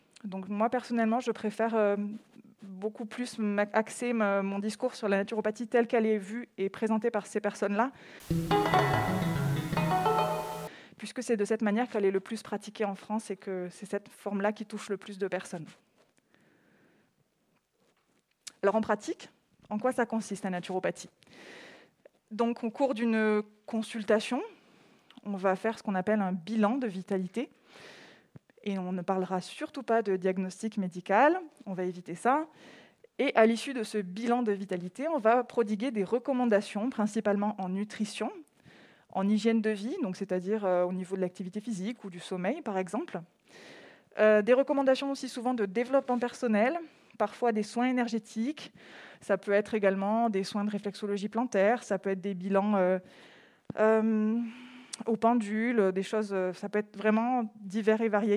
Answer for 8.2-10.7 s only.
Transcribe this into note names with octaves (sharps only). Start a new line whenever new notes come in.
E3
D#3 G#4
E4
C#3 F#4
E4
A2 E4
F#3
E3
C#3
D#3
F#3
E3 D#4
F#4
A4
D#5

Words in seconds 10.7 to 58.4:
puisque c'est de cette manière qu'elle est le plus pratiquée en France et que c'est cette forme-là qui touche le plus de personnes. Alors en pratique, en quoi ça consiste la naturopathie? Donc au cours d'une consultation, on va faire ce qu'on appelle un bilan de vitalité. Et on ne parlera surtout pas de diagnostic médical, on va éviter ça. Et à l'issue de ce bilan de vitalité, on va prodiguer des recommandations, principalement en nutrition, en hygiène de vie, c'est-à-dire euh, au niveau de l'activité physique ou du sommeil, par exemple. Euh, des recommandations aussi souvent de développement personnel, parfois des soins énergétiques. Ça peut être également des soins de réflexologie plantaire, ça peut être des bilans euh, au pendule, des choses. Ça peut être vraiment divers et varié.